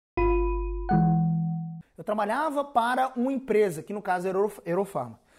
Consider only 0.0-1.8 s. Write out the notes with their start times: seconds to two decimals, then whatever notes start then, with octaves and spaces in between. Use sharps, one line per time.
0.17 G1 F4 B5 D#7
0.89 E3 G#3 F#5